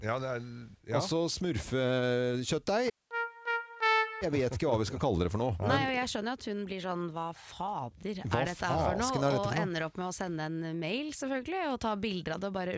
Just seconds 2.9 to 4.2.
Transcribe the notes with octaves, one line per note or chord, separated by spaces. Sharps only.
A#4
A#4
A4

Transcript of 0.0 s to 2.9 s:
Ja, det er ja. Altså smurfekjøttdeig.